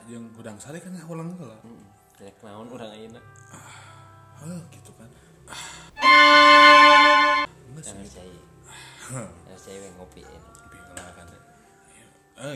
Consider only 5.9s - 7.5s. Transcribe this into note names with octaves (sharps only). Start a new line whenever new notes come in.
D4 A5 C6 C#6 F#6 A6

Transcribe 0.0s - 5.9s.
yang udang sari kan ulang heula. Hmm, Jelek naon orang ayeuna? Eh, gitu kan. Ah,